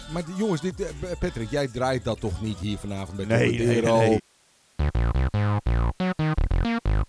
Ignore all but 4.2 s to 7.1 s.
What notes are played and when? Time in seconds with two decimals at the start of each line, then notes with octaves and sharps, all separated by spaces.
4.79 D2
4.95 A#1
5.15 C2
5.34 G#2
5.66 A#1
6.00 F#3
6.19 D#3
6.38 D1
6.51 F1
6.65 A#3
6.86 G#1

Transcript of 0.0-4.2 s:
Maar die- jongens, dit, Patrick, jij draait dat toch niet hier vanavond bij Nee, nee, nee, nee.